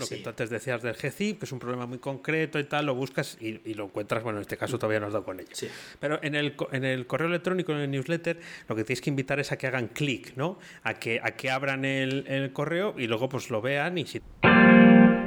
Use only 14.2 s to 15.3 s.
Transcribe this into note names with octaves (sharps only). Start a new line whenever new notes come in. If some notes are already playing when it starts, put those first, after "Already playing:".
F3 G3 A#3 C5 D5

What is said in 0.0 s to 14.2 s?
Lo que tú antes decías del GZIP, que es un problema muy concreto y tal, lo buscas y, lo encuentras, bueno, en este caso todavía no has dado con ello. Pero en el, en el correo electrónico, en el newsletter, lo que tienes que invitar es a que hagan clic, ¿no? A que, a que abran el, el, correo y luego pues lo vean y si